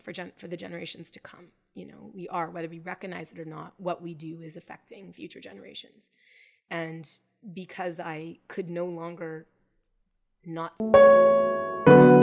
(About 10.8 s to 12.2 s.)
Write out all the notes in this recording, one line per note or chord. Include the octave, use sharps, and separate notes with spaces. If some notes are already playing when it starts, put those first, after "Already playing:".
Already playing: A3
C#5
D3 F#3 B3 B4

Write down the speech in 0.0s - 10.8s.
for gen- for the generations to come you know we are whether we recognize it or not what we do is affecting future generations. And because i could no longer not